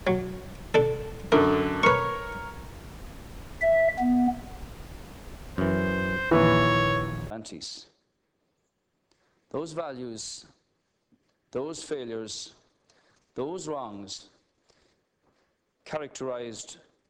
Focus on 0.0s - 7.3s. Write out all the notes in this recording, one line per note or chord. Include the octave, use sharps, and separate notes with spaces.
F#3
D4 A4
F#2 D3 A#4
A#4 B4 C#5 C#6
E5
B3
F#2 E3 C5
A#1 D#2 E3 B4 C#5